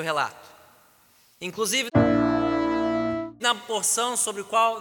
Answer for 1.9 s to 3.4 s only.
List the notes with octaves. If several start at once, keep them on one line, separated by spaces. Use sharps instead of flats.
A#1 A#2 D4 E4